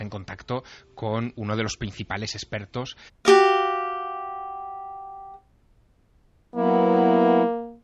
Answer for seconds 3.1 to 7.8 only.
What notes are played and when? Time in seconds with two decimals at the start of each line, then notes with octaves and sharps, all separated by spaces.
3.25 F#4 G4 A#4 F5
6.55 F#3 A#3 B3 E4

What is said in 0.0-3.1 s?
en contacto con uno de los principales expertos